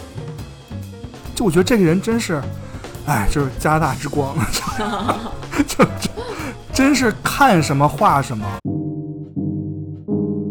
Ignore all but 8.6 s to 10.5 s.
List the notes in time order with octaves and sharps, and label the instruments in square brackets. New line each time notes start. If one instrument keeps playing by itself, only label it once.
[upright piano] G1 G2 D#3
G1 G2 D#3
G2 D#3 G#3